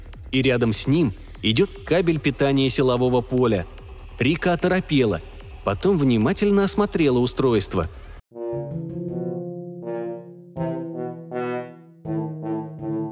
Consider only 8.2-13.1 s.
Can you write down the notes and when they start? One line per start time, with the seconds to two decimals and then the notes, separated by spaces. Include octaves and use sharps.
8.34 A#2
8.53 C#3
8.71 E3
8.89 F3
9.08 B2 F3
9.82 A#2
10.56 C3 E3
10.94 B2
11.31 B2
12.05 A2 D#3
12.42 A2
12.79 A2 D3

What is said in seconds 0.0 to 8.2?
И рядом с ним идет кабель питания силового поля. Рика оторопела, потом внимательно осмотрела устройство.